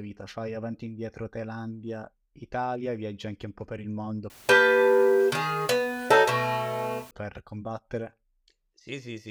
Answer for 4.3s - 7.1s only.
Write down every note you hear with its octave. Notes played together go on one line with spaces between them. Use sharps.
A#3 G4 B4 A5
D#3 G#4
B3
F#3 D#4 A4
B2 A3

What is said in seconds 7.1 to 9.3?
per combattere? Sì, sì, sì,